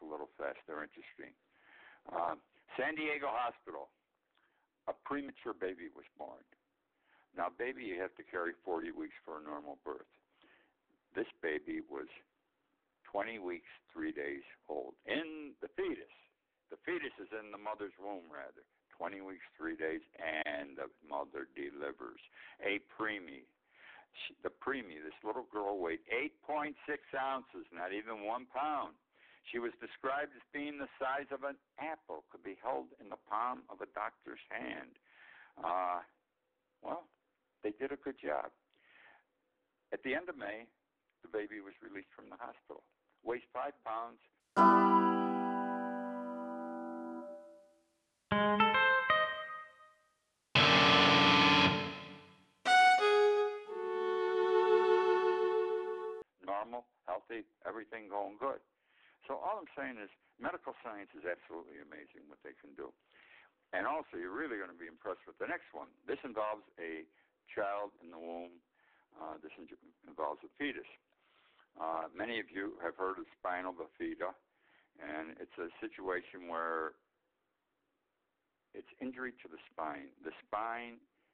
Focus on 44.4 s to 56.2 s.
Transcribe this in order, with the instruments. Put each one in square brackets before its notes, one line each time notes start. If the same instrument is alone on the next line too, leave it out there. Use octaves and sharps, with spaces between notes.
[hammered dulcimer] G3 B3 E4
[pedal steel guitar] G#3
A4
C5
D#5
[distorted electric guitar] F#2 D3
[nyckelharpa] F#5
G#4
[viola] F#4 A4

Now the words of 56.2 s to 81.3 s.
normal, healthy, everything going good. So all I'm saying is medical science is absolutely amazing what they can do. And also, you're really going to be impressed with the next one. This involves a child in the womb. Uh, this involves a fetus. Uh, many of you have heard of spinal bifida, and it's a situation where it's injury to the spine. The spine